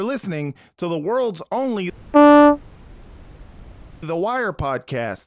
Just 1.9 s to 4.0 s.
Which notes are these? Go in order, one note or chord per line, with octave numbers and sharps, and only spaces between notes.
D4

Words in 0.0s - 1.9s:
listening to the world's only